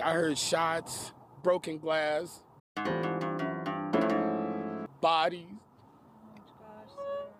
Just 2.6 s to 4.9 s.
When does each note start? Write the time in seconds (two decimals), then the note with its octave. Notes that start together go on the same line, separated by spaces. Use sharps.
2.77 G#2
2.85 A2 E3 G3 C4 F4
3.03 G#2
3.21 G2
3.39 F#2
3.66 G2
3.93 G#2 F3 A3 C#4 E4
4.01 G2
4.10 G#2